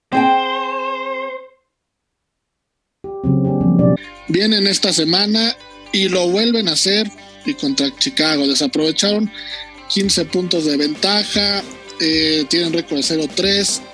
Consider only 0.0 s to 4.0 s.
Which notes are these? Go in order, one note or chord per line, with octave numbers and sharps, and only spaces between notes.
C4 G#4 C5 G5
G4
C#3 F#3 C4
A#3 C#4 D4 G4
F3 G3 A#3 C4
B2 D4 D5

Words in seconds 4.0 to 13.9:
vienen esta semana y lo vuelven a hacer y contra Chicago. Desaprovecharon 15 puntos de ventaja, eh, tienen récord de 0-3.